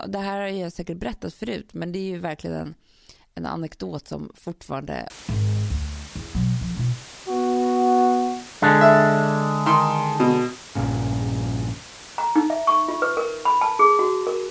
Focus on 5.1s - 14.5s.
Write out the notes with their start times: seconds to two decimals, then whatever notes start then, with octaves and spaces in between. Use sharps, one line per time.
5.29 G#1
5.70 D2
6.15 E2
6.35 B2 F#3
6.61 F3
6.76 B2 F4
7.29 B3 F#4
8.62 D3 G#3 D4
8.81 E5
9.66 D#3 C6
10.20 B2
10.75 A#1 G2 A#2 C#3
12.18 A#5
12.36 D#4
12.50 E5
12.67 C#6
12.88 F4
13.02 B4
13.17 A#4
13.45 B5
13.61 A5
13.79 G#4
13.99 F#4
14.27 A#4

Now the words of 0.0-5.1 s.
det här har jag säkert berättat förut, men det är ju verkligen en, en anekdot som fortfarande